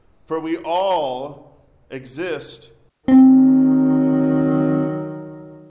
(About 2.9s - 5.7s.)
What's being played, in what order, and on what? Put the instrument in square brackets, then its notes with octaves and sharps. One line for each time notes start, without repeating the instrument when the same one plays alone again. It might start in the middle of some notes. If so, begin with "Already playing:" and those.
[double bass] D#3 F#3 [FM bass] C4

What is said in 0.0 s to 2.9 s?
for we all exist